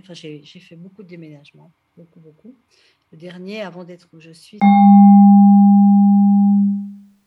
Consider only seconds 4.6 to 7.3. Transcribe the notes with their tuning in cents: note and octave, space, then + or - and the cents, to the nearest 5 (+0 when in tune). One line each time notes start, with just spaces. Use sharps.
G3 +40